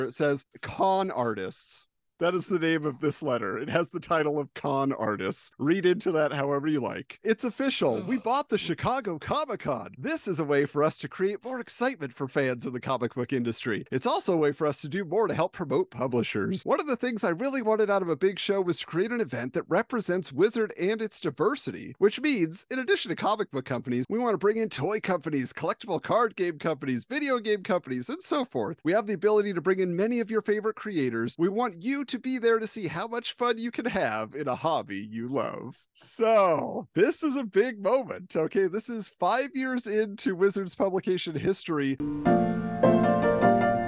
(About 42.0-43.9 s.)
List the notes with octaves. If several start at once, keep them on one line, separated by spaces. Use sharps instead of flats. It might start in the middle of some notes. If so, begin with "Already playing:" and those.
Already playing: D3 A#3
A#2 F3 A3 D5 F5
A#2 F3 A3 C5 E5
D5 F5
A#4 D5
A#2 G3 A#3 D5 F5
D5 F5